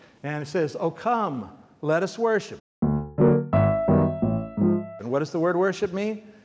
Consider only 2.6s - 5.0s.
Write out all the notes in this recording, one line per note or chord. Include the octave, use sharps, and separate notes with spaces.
D2
D3 F#3 A#3
G#1 E5
F#2 D#3 G3 B3
A1
G#2 F3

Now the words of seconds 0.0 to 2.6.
And it says, Oh, come, let us worship.